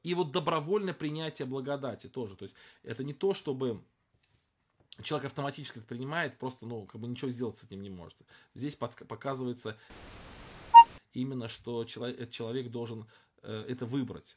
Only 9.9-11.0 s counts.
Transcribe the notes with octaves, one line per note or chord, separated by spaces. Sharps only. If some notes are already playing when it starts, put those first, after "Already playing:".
A#5